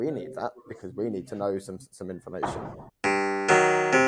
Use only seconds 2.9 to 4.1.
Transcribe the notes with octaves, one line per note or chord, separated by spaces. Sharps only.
G2
D#3 F#3
C3